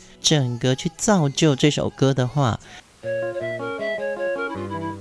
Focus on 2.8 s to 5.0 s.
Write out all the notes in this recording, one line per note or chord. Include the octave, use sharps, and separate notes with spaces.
A#2 C#5
F4
C#5
A#2 E5
C#4 A#4
G#3 E5
G#3 C#5
F4 C#5
C#4 A#4
E4
G2 F4
E4
E3
E4